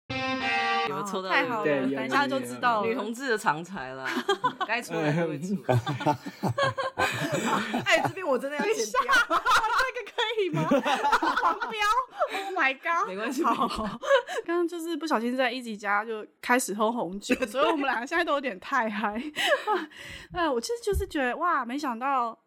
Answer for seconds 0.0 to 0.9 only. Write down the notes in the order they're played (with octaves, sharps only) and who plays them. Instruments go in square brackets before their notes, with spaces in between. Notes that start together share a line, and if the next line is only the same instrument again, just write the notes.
[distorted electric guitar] C4
[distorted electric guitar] A#3 [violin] G4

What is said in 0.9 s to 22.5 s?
有戳到，太好了，等一下就知道了。女同志的长才了，该出来就会出。哎，这边我真的要剪掉，这个可以吗？黄标，Oh my god！没关系，好。刚刚就是不小心在一级家就开始喝红酒，所以我们两个现在都有点太嗨。那我其实就是觉得哇，没想到。